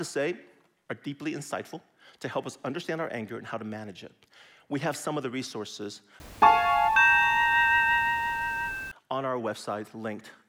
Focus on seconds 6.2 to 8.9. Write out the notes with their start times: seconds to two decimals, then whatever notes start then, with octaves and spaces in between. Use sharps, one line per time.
6.42 F5 G#5 A5 C#6
6.96 A#5 G6 E7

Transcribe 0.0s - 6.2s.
say are deeply insightful to help us understand our anger and how to manage it. We have some of the resources